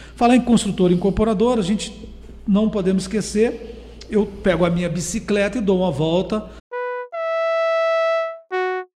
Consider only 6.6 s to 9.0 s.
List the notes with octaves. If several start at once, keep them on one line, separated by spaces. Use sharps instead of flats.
B4
E5
F#4